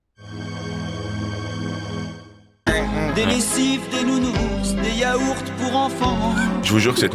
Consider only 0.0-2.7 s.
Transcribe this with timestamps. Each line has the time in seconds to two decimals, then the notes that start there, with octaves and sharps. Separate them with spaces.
0.14 E2 G#2 C#6 G6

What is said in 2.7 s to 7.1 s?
hein. Des lessives, des nounous, des yaourts pour enfants. Je vous jure que cette